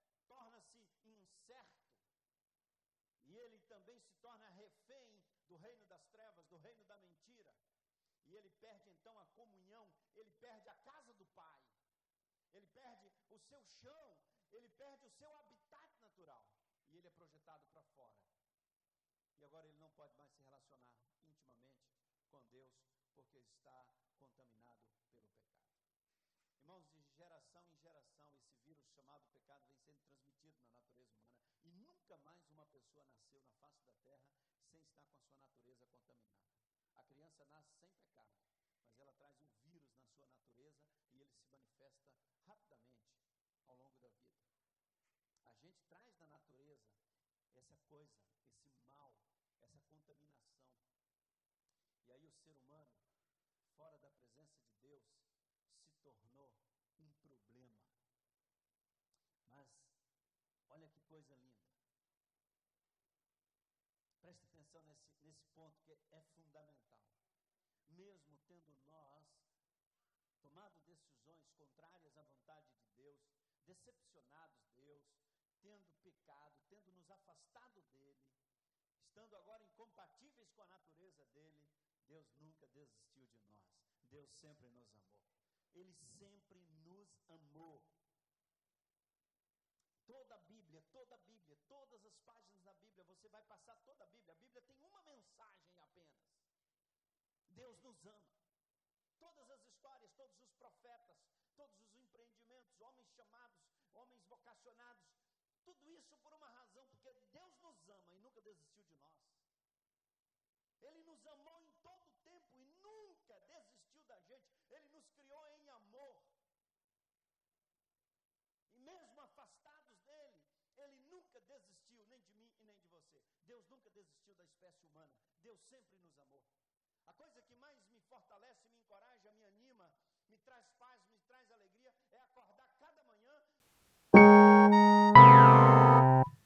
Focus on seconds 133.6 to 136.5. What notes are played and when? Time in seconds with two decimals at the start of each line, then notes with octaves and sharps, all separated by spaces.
134.14 G#3 A#4 C#5 G5 C#7
134.72 A#5
135.15 C3 A#3 B3 A4 B5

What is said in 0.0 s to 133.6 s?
torna-se incerto, e ele também se torna refém do reino das trevas, do reino da mentira. E ele perde então a comunhão, ele perde a casa do Pai, ele perde o seu chão, ele perde o seu habitat natural. E ele é projetado para fora. E agora ele não pode mais se relacionar intimamente com Deus, porque está contaminado pelo pecado. Irmãos, de geração em geração, esse vírus chamado pecado vem sendo transmitido na natureza humana e nunca mais uma pessoa nasceu na face da terra sem estar com a sua natureza contaminada. A criança nasce sem pecado, mas ela traz um vírus na sua natureza e ele se manifesta rapidamente ao longo da vida. A gente traz da natureza essa coisa, esse mal, essa contaminação. E aí o ser humano, fora da presença de Deus, se tornou um problema. Mas, olha que coisa linda. Preste atenção nesse, nesse ponto que é fundamental. Mesmo tendo nós tomado decisões contrárias à vontade de Deus, decepcionados Deus, tendo pecado, tendo nos afastado dele, estando agora incompatíveis com a natureza dele, Deus nunca desistiu de nós. Deus sempre nos amou. Ele sempre nos amou. Toda a Bíblia, toda a Bíblia, todas as páginas da Bíblia, você vai passar toda a Bíblia. A Bíblia tem uma mensagem apenas. Deus nos ama. Todas as histórias, todos os profetas, todos os empreendimentos, homens chamados, homens vocacionados, tudo isso por uma razão, porque Deus nos ama e nunca desistiu de nós. Ele nos amou em todo o tempo e nunca desistiu da gente. Ele nos criou em amor. E mesmo afastados dele, ele nunca desistiu nem de mim e nem de você. Deus nunca desistiu da espécie humana. Deus sempre nos amou. A coisa que mais me fortalece, me encoraja, me anima me traz paz, me traz alegria, é acordar cada manhã